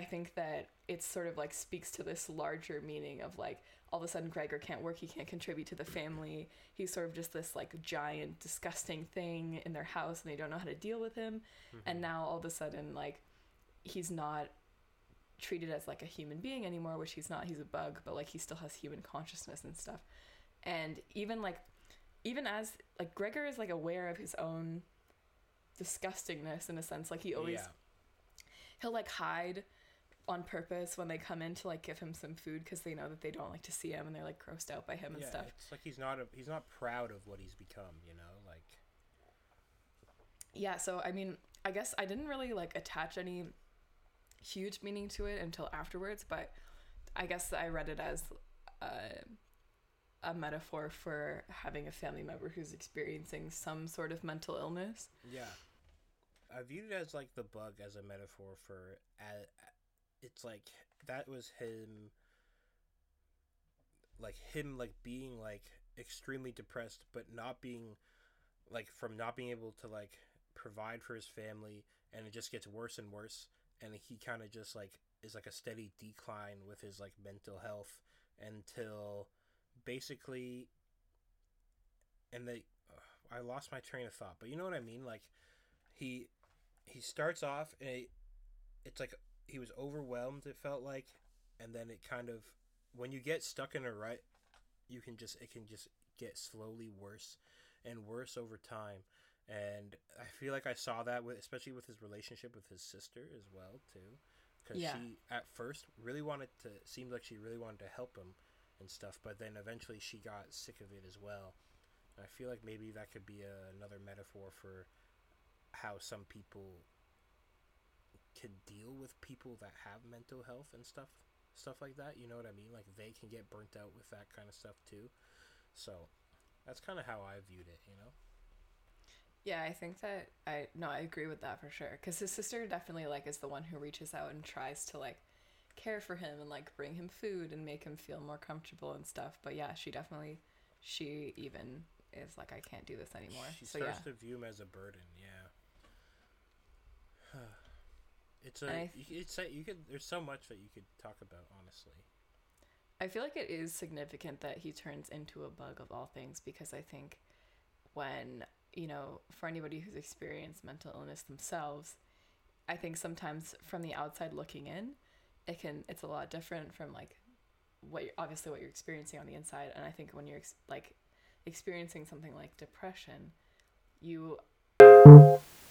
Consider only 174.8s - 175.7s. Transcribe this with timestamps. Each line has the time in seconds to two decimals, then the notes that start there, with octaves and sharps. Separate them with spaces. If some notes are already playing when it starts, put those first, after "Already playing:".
Already playing: G#4 C5 F5
175.06 D3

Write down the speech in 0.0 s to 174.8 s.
think that it sort of like speaks to this larger meaning of like all of a sudden Gregor can't work, he can't contribute to the family. He's sort of just this like giant, disgusting thing in their house and they don't know how to deal with him. Mm-hmm. And now all of a sudden, like, he's not treated as like a human being anymore, which he's not, he's a bug, but like he still has human consciousness and stuff. And even like, even as like Gregor is like aware of his own disgustingness in a sense, like he always yeah. he'll like hide on purpose when they come in to like give him some food because they know that they don't like to see him and they're like grossed out by him and yeah, stuff. it's like he's not a, he's not proud of what he's become, you know, like Yeah, so I mean, I guess I didn't really like attach any huge meaning to it until afterwards, but I guess I read it as a, a metaphor for having a family member who's experiencing some sort of mental illness. Yeah. I viewed it as like the bug as a metaphor for uh, it's like that was him like him like being like extremely depressed but not being like from not being able to like provide for his family and it just gets worse and worse and he kind of just like is like a steady decline with his like mental health until basically and they I lost my train of thought but you know what I mean? Like he he starts off and it, it's like he was overwhelmed it felt like and then it kind of when you get stuck in a rut you can just it can just get slowly worse and worse over time and i feel like i saw that with especially with his relationship with his sister as well too because Yeah. she at first really wanted to seemed like she really wanted to help him and stuff but then eventually she got sick of it as well and i feel like maybe that could be a, another metaphor for how some people can deal with people that have mental health and stuff stuff like that you know what i mean like they can get burnt out with that kind of stuff too so that's kind of how i viewed it you know Yeah, I think that I no, I agree with that for sure. Because his sister definitely like is the one who reaches out and tries to like care for him and like bring him food and make him feel more comfortable and stuff. But yeah, she definitely, she even is like, I can't do this anymore. she so starts yeah, to view him as a burden yeah it's I a you- it's a, you could there's so much that you could talk about honestly. I feel like it is significant that he turns into a bug of all things because I think when, you know, for anybody who's experienced mental illness themselves, I think sometimes from the outside looking in, it can it's a lot different from like what you're, obviously what you're experiencing on the inside. And I think when you're ex- like experiencing something like depression, you